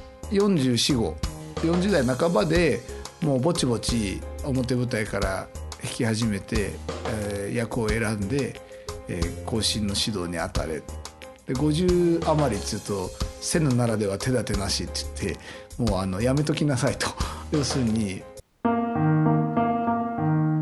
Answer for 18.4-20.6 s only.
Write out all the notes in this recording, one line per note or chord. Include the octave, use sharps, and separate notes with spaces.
A#3
D#3
A#3
A#3
A#3
D#3